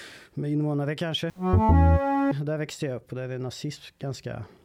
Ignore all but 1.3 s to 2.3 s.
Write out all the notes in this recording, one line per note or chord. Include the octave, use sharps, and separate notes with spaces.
F#3
F#2 A3
E2 C#4